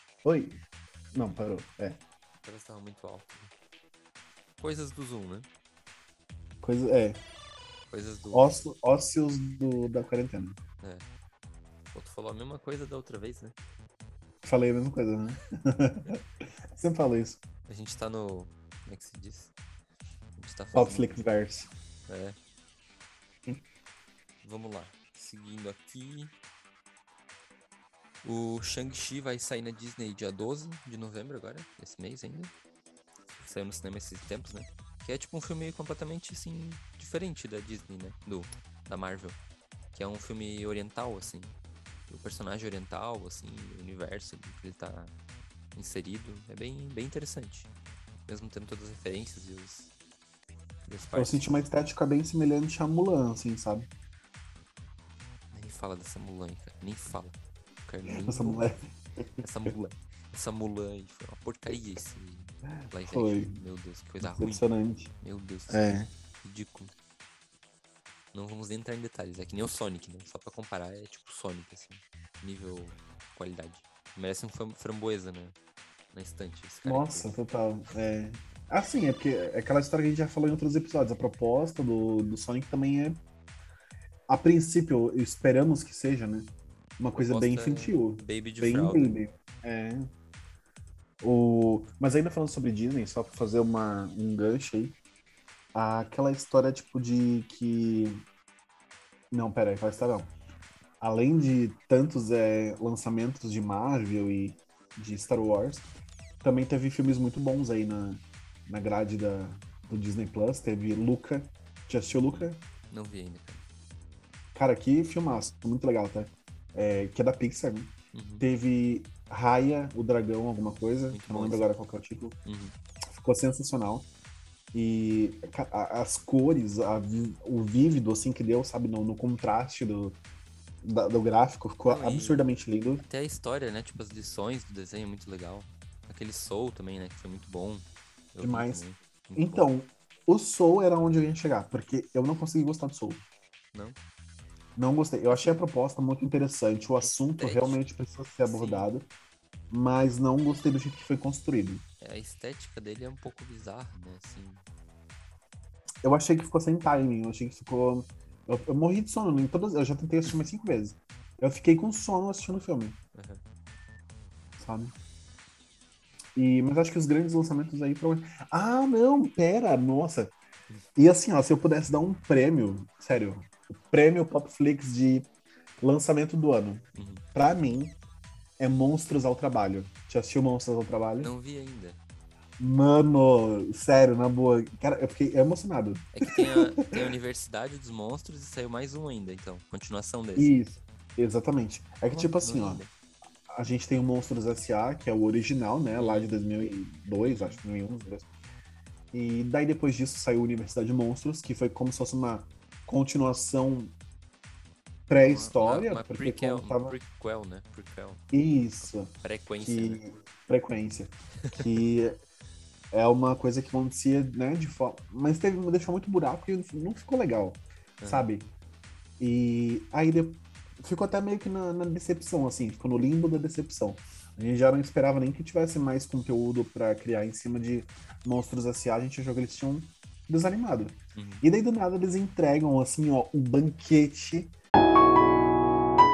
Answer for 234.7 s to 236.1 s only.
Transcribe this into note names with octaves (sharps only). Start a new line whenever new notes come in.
B1 B2 F#3 E4 G#5
C#6
B5
B5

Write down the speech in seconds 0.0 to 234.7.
Oi! Não, parou. É. Parece que tava muito alto. Coisas do Zoom, né? Coisa. É. Coisas do. Ócio, ócios do, da quarentena. É. Pô, tu falou a mesma coisa da outra vez, né? Falei a mesma coisa, né? Sempre falo isso. A gente tá no. Como é que se diz? A gente tá fazendo- Flickverse. É. Vamos lá. Seguindo aqui. O Shang-Chi vai sair na Disney dia 12 de novembro agora, esse mês ainda. Saiu no cinema esses tempos, né? Que é tipo um filme completamente, assim, diferente da Disney, né? Do, da Marvel. Que é um filme oriental, assim. O personagem oriental, assim, o universo que ele tá inserido. É bem, bem interessante. Mesmo tendo todas as referências e os... E as Eu senti uma estética bem semelhante a Mulan, assim, sabe? Nem fala dessa Mulan, cara. Nem fala. Cara, nem Essa mulher. Essa Mulan. Essa Mulan aí foi uma porcaria esse live Foi. Meu Deus, que coisa ruim. Meu Deus. É. Ridículo. Não vamos nem entrar em detalhes. É que nem o Sonic, né? Só pra comparar, é tipo Sonic, assim. Nível qualidade. Merece um fram- framboesa né? na estante. Esse cara Nossa, aqui. total. É. Assim, é porque é aquela história que a gente já falou em outros episódios. A proposta do, do Sonic também é. A princípio, esperamos que seja, né? Uma coisa bem é infantil. Baby de Bem fralda. baby. É. O... Mas ainda falando sobre Disney, só pra fazer uma, um gancho aí. Aquela história, tipo, de que. Não, pera aí, aquela história não. Além de tantos é, lançamentos de Marvel e de Star Wars, também teve filmes muito bons aí na, na grade da, do Disney Plus. Teve Luca. Já assistiu Luca? Não vi ainda, cara. Que filmaço. Muito legal, tá? É, que é da Pixar, né? Uhum, Teve Raya, o Dragão, alguma coisa. Muito não lembro agora qual que é o título. uhum. Ficou sensacional. E as cores, a o vívido, assim, que deu, sabe, no, no contraste do, da- do gráfico, ficou Não, absurdamente lindo. Até a história, né? Tipo, as lições do desenho é muito legal. Aquele Soul também, né? Que foi muito bom. Eu Demais. também. Muito bom. Então, o Soul era onde eu ia chegar, porque eu não consegui gostar do Soul. Não? Não gostei. Eu achei a proposta muito interessante, o assunto realmente precisa ser abordado, mas não gostei do jeito que foi construído. A estética dele é um pouco bizarra, né? Assim, Eu achei que ficou sem timing, eu achei que ficou. Eu, eu morri de sono em todas. Eu já tentei assistir umas cinco vezes. Eu fiquei com sono assistindo o filme, aham. sabe? E, mas acho que os grandes lançamentos aí foram. Ah, não, pera, nossa. E assim, ó, se eu pudesse dar um prêmio, sério, o prêmio Popflix de lançamento do ano, Uhum. pra mim, é Monstros ao Trabalho. Já assistiu Monstros ao Trabalho? Não vi ainda. Mano, sério, na boa. Cara, eu fiquei emocionado. É que tem a, tem a Universidade dos Monstros e saiu mais um ainda, então. Continuação desse. Isso, exatamente. É que, Não- tipo assim, ó, a gente tem o Monstros S.A., que é o original, né, lá de 2002, acho, 2001, 2002. E daí depois disso saiu Universidade de Monstros, que foi como se fosse uma continuação pré-história, Uma, uma porque prequel, tava... uma prequel, né? Prequel. Isso. Frequência, que né? frequência que é uma coisa que acontecia né de forma mas teve deixou muito buraco e não ficou legal Uhum. sabe e aí ficou até meio que na, na decepção assim ficou no limbo da decepção a gente já não esperava nem que tivesse mais conteúdo pra criar em cima de monstros S.A. a gente achou que eles tinham desanimado Uhum. e daí do nada eles entregam assim ó um banquete